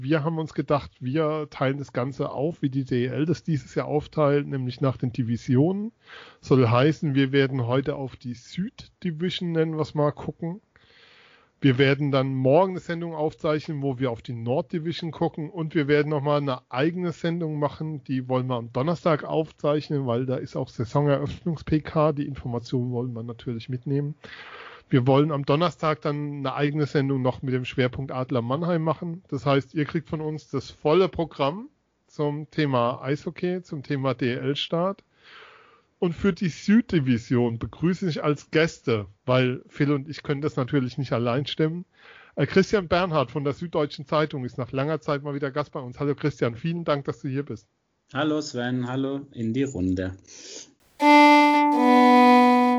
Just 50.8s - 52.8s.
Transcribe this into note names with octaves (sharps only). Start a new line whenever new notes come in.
D4
B3